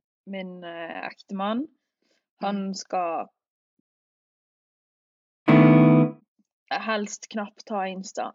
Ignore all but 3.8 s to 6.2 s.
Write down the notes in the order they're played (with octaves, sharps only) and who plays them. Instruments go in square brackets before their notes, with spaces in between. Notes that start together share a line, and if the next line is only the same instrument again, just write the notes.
[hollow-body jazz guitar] D#3 A3 B3 D4 E4